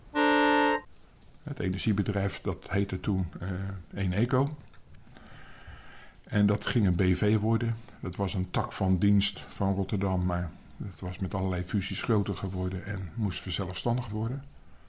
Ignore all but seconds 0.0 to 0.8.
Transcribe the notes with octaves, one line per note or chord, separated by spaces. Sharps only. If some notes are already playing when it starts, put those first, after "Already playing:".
D4 A4 C5 A#5